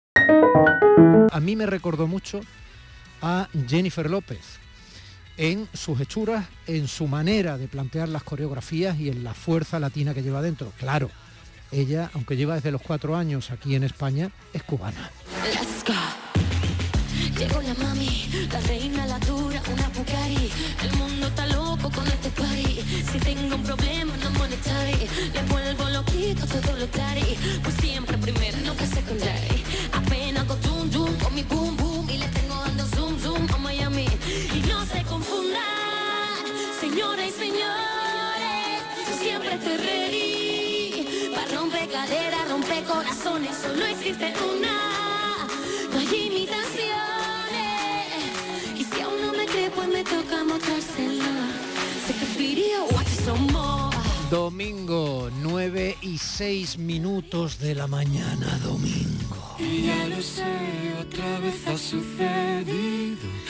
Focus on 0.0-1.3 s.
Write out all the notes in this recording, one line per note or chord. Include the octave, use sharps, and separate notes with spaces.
A#6
D#4
B4
D#3
F#6
G#4
E3
A3